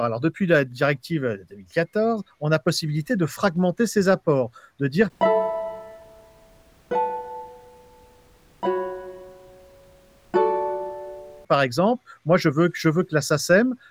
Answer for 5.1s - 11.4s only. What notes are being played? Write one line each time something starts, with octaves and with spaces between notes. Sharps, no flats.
A4 E5 B5
B4 F#5 A5
F#4 C#5 F#5 B5
F#4 A4 D5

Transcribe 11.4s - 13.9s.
par exemple, moi, je veux que, je veux que la SACEM